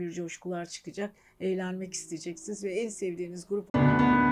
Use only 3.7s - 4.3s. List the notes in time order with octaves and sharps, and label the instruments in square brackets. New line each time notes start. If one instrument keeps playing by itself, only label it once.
[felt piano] D2 D3 B3 D4
B3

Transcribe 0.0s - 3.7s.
bir coşkular çıkacak. Eğlenmek isteyeceksiniz ve en sevdiğiniz grup